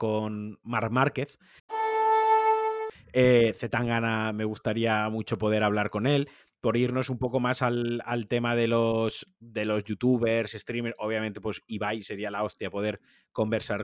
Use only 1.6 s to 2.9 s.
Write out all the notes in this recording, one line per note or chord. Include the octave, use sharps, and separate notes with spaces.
A4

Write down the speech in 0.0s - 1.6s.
con Mar Márquez.